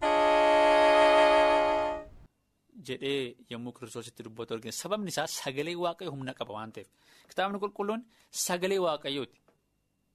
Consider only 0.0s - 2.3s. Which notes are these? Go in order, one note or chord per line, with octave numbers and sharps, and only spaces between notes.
D4 F4 G#4 C#5 D#5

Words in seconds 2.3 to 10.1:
jedhee yommuu kiristoositti dubbatu argina sababni isaa sagalee waaqayyo humna qaba waan ta'eef. Kitaabni qulqulluun sagalee waaqayyooti.